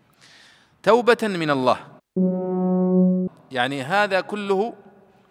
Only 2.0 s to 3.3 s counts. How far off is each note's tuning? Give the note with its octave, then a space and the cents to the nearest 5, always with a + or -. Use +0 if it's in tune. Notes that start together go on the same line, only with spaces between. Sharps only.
F#3 -15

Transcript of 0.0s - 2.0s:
توبة من الله